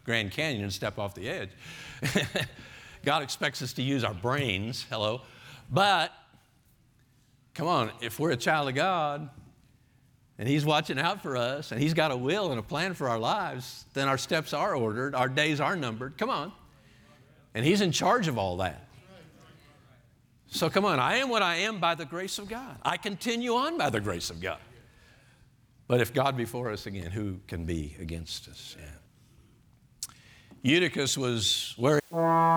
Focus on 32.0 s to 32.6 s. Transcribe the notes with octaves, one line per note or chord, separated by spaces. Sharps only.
E3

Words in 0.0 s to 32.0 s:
Grand Canyon and step off the edge. God expects us to use our brains, hello. But, come on, if we're a child of God and He's watching out for us and He's got a will and a plan for our lives, then our steps are ordered, our days are numbered. Come on. And He's in charge of all that. So, come on, I am what I am by the grace of God. I continue on by the grace of God. But if God be for us again, who can be against us? Yeah. Eutychus was where